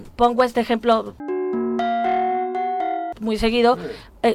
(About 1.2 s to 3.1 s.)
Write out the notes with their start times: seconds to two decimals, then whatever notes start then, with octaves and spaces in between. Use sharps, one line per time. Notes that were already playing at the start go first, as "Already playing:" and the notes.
Already playing: D4
1.28 F#4
1.53 A#3
1.79 A#3 F5
2.04 F#4 F#5
2.30 B3
2.55 G4 F#5
2.80 E4 F5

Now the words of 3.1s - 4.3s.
muy seguido eh,